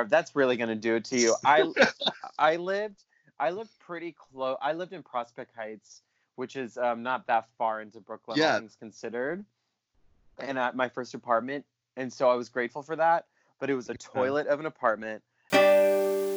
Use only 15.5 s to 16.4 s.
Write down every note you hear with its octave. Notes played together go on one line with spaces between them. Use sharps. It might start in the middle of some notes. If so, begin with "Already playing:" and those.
G3 D4 G4 D5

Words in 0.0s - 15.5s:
That's really gonna do it to you. I I lived I lived pretty close. I lived in Prospect Heights, which is um, not that far into Brooklyn, all Yeah. things considered. And at my first apartment, and so I was grateful for that. But it was a toilet of an apartment.